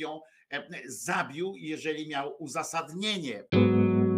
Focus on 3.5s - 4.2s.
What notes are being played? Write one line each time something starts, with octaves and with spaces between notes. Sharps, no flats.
G#2 F#3 G#3 B3